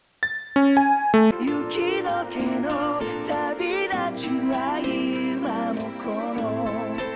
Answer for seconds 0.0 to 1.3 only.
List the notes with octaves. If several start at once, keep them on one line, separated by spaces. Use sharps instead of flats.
A6
C#4
G#5
A3